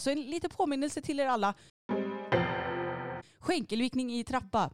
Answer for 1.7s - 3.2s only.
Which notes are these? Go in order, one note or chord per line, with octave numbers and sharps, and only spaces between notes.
G3 G#3 C4
F1 E2 F3 C5 A6 C7